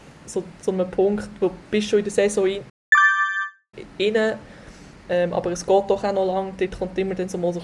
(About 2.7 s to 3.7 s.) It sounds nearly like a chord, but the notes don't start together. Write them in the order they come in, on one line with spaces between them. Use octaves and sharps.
A6 D6 G6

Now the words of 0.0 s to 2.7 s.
so, so einem Punkt, wo bist schon in der Saison